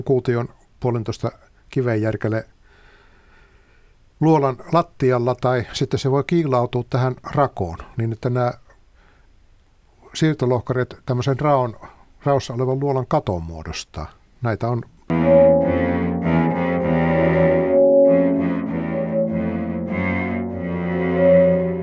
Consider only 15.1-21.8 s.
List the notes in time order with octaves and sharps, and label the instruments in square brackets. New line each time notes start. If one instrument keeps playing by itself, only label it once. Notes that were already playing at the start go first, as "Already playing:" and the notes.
Already playing: [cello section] E2 [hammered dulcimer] E3 A#3
[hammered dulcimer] C#4
C3
[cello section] F2 [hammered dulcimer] A#3
[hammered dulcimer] D#3
D#3
[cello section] E2 [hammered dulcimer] G#3
[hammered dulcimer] C3
[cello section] F2
[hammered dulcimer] C3
[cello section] E2 [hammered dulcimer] G3
[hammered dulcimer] F#2
F#2
A#3
C#3
C#3
[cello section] F2 [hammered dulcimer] A3
[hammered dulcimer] G2
[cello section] F2
[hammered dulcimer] G2
[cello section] E2 [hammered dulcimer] G3
[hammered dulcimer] A2
A2
[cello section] F2 [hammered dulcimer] A#3
[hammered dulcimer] D#4
C3
[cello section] F#2 [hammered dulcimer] A#3
[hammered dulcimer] A#2
A#2
[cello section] F2 [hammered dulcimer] D4
[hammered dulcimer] F#4
F3
F#3
G2
G2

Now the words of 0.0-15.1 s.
kuution puolentoista kivenjärkele luolan lattialla tai sitten se voi kiilautua tähän rakoon, niin että nämä siirtolohkareet tämmöisen raon, raossa olevan luolan katon muodostaa. Näitä on